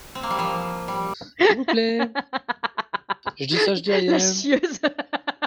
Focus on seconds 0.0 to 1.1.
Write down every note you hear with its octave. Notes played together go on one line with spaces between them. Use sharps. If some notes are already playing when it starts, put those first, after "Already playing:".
C4
A#3
G3
F3 A#3
G3